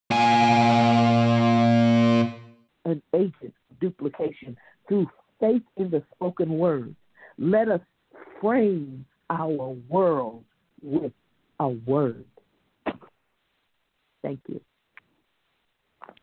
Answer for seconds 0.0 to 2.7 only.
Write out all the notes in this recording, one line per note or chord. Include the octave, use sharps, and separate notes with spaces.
A#2 G#5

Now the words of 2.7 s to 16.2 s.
an agent duplication through faith in the spoken word. Let us frame our world with a word. Thank you.